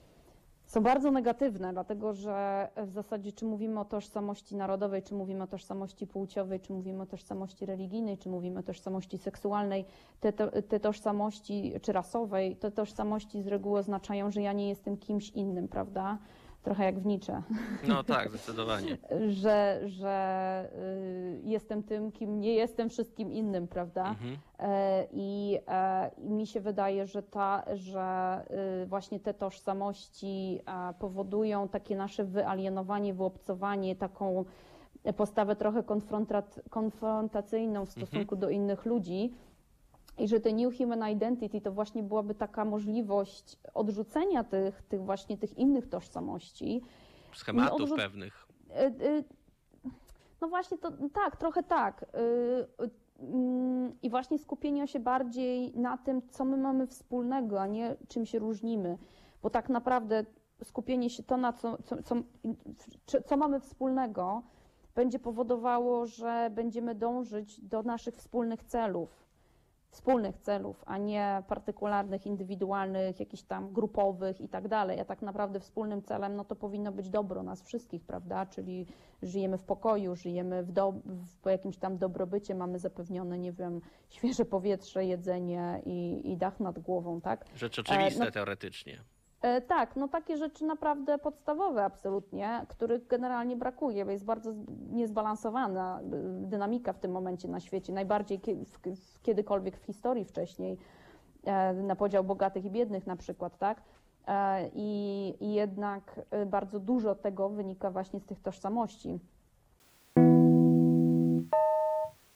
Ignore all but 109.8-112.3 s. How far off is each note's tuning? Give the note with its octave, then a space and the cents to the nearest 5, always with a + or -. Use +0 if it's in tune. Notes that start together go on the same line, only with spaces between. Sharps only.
E3 -25 B3 +15 E4 +5
D#5 +0 A5 +25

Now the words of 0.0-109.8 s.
są bardzo negatywne, dlatego że w zasadzie czy mówimy o tożsamości narodowej, czy mówimy o tożsamości płciowej, czy mówimy o tożsamości religijnej, czy mówimy o tożsamości seksualnej, te, te, te tożsamości, czy rasowej, te tożsamości z reguły oznaczają, że ja nie jestem kimś innym, prawda? Trochę jak w Nietzsche. No tak, zdecydowanie. że że y, jestem tym, kim nie jestem wszystkim innym, prawda? Mhm. E, I, e, I mi się wydaje, że, ta, że y, właśnie te tożsamości powodują takie nasze wyalienowanie, wyobcowanie, taką postawę trochę konfrontacyjną w stosunku mhm. do innych ludzi i że ten New Human Identity to właśnie byłaby taka możliwość odrzucenia tych, tych właśnie tych innych tożsamości. Schematów odrzu... pewnych. E, e, no właśnie, to tak, trochę tak. E, mm, I właśnie skupienie się bardziej na tym, co my mamy wspólnego, a nie czym się różnimy. Bo tak naprawdę skupienie się to, na co, co, co, co mamy wspólnego, będzie powodowało, że będziemy dążyć do naszych wspólnych celów wspólnych celów, a nie partykularnych, indywidualnych, jakichś tam grupowych i tak dalej. A tak naprawdę wspólnym celem no to powinno być dobro nas wszystkich, prawda? Czyli żyjemy w pokoju, żyjemy w, do, w po jakimś tam dobrobycie, mamy zapewnione, nie wiem, świeże powietrze, jedzenie i, i dach nad głową, tak? Rzecz oczywiste e, no, teoretycznie. E, tak, no takie rzeczy naprawdę podstawowe absolutnie, których generalnie brakuje, bo jest bardzo niezbalansowana e, dynamika w tym momencie na świecie, najbardziej kiedykolwiek w historii wcześniej, e, na podział bogatych i biednych na przykład, tak? I, i jednak bardzo dużo tego wynika właśnie z tych tożsamości